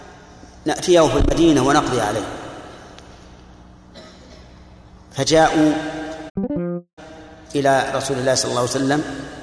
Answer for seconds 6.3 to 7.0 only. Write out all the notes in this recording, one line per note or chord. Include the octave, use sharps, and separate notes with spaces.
G3
B3
D4
F3